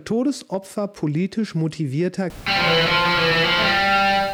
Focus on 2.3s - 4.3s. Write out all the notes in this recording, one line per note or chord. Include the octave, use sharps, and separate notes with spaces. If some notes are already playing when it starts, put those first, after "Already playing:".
G3
F3
E3
E3
F3
F3
E3
E3
F3
A3
G3